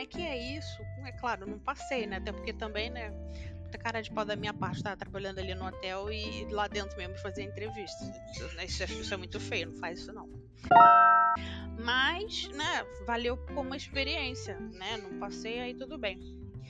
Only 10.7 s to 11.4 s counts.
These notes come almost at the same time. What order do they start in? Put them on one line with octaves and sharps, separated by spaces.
F5 A#5 E6 G6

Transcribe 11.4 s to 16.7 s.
Mas, né, valeu como experiência, né, não passei, aí tudo bem.